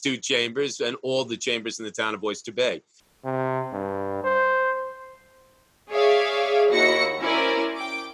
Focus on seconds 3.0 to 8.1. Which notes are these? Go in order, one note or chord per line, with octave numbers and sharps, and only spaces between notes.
C3
G2
C5
G#4 C#5 D5 E5 F5
D#2 E4 F#4 A#6 C#7
C#4 E4 A#4 C5 D5 G#5
G5 D6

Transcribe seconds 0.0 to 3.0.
two chambers and all the chambers in the town of Oyster Bay.